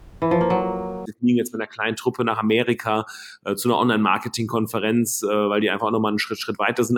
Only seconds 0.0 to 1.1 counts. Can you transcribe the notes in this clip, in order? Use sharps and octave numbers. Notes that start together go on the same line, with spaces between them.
E3
F3
A#3
F#3